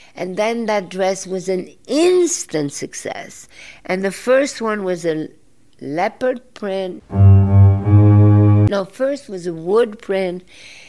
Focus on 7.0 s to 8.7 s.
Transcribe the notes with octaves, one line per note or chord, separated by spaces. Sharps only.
G2
G2
G#2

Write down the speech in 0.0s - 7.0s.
and then that dress was an instant success. And the first one was a leopard print.